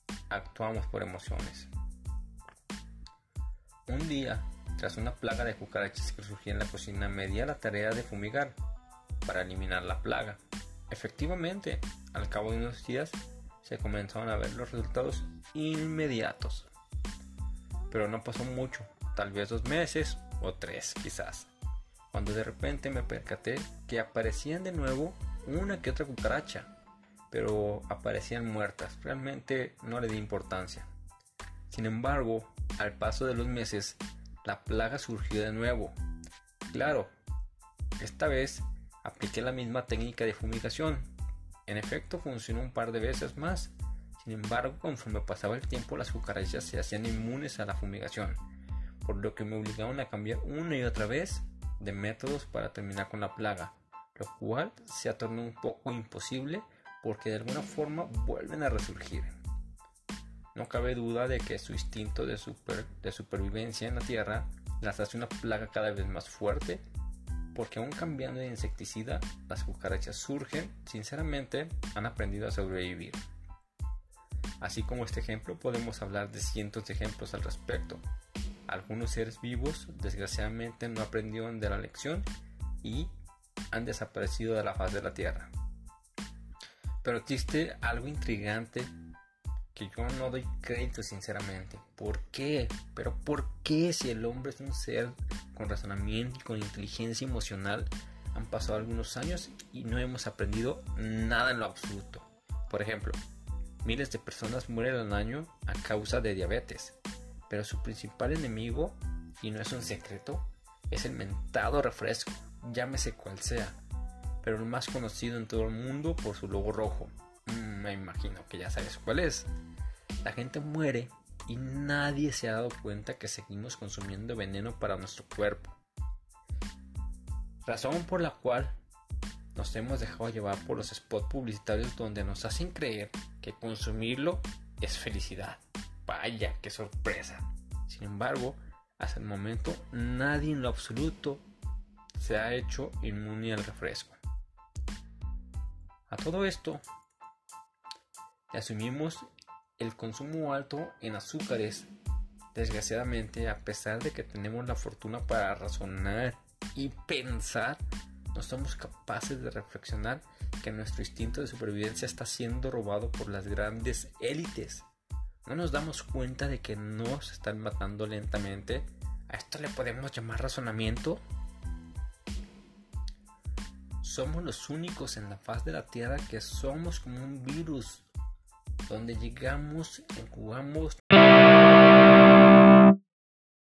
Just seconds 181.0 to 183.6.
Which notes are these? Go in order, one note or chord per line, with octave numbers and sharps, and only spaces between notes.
G3 E4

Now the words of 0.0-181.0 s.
actuamos por emociones. Un día, tras una plaga de cucarachas que surgía en la cocina, me di a la tarea de fumigar para eliminar la plaga. Efectivamente, al cabo de unos días se comenzaron a ver los resultados inmediatos. Pero no pasó mucho, tal vez dos meses o tres quizás, cuando de repente me percaté que aparecían de nuevo una que otra cucaracha, pero aparecían muertas. Realmente no le di importancia. Sin embargo, al paso de los meses, la plaga surgió de nuevo. Claro, esta vez apliqué la misma técnica de fumigación. En efecto, funcionó un par de veces más. Sin embargo, conforme pasaba el tiempo, las cucarachas se hacían inmunes a la fumigación, por lo que me obligaron a cambiar una y otra vez de métodos para terminar con la plaga lo cual se ha tornado un poco imposible porque de alguna forma vuelven a resurgir. No cabe duda de que su instinto de, supervivencia en la Tierra las hace una plaga cada vez más fuerte, porque aún cambiando de insecticida, las cucarachas surgen, sinceramente, han aprendido a sobrevivir. Así como este ejemplo, podemos hablar de cientos de ejemplos al respecto. Algunos seres vivos, desgraciadamente, no aprendieron de la lección y han desaparecido de la faz de la Tierra. Pero existe algo intrigante que yo no doy crédito sinceramente. ¿Por qué? Pero ¿por qué si el hombre es un ser con razonamiento y con inteligencia emocional? Han pasado algunos años y no hemos aprendido nada en lo absoluto. Por ejemplo, miles de personas mueren al año a causa de diabetes, pero su principal enemigo, y no es un secreto, es el mentado refresco llámese cual sea, pero el más conocido en todo el mundo por su logo rojo. Mm, me imagino que ya sabes cuál es. La gente muere y nadie se ha dado cuenta que seguimos consumiendo veneno para nuestro cuerpo. Razón por la cual nos hemos dejado llevar por los spots publicitarios donde nos hacen creer que consumirlo es felicidad. Vaya, qué sorpresa. Sin embargo, hasta el momento nadie en lo absoluto se ha hecho inmune al refresco. A todo esto, asumimos el consumo alto en azúcares. Desgraciadamente, a pesar de que tenemos la fortuna para razonar y pensar, no somos capaces de reflexionar que nuestro instinto de supervivencia está siendo robado por las grandes élites. No nos damos cuenta de que nos están matando lentamente. ¿A esto le podemos llamar razonamiento? Somos los únicos en la faz de la Tierra que somos como un virus, donde llegamos, incubamos,